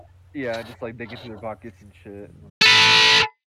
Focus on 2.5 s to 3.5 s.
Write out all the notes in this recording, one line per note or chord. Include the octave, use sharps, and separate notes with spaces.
A4 B4